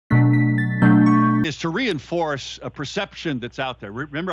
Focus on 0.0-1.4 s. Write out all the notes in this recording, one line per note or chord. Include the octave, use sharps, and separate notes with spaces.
B2 F#3 A3 D4 B6
B6
A6
B2 F#3 A3 D4 G6
C#6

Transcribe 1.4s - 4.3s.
is to reinforce a perception that's out there. Remember,